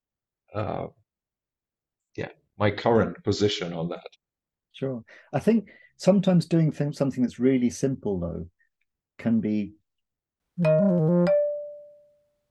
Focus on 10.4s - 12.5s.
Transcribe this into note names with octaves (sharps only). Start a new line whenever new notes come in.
F3
D#3 D#5
G3
F3
D#3
F3
D5